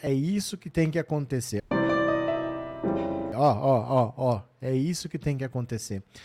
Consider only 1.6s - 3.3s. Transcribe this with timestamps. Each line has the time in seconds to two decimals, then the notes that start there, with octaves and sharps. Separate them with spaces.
1.71 C3 E3 G3 C4 D5
1.89 D5
2.08 D#5
2.28 E5
2.83 F2 C#3 E3 G3 C4